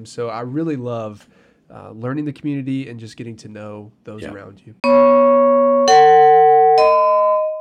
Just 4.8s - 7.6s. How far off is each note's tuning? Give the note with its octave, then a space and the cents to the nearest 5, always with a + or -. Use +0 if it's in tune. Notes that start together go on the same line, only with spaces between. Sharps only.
B3 -15 C#5 +0 C#6 +0
A4 +45 F#5 +25
D#5 +0 C6 -45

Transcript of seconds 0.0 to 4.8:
So I really love uh, learning the community and just getting to know those Yeah. around you.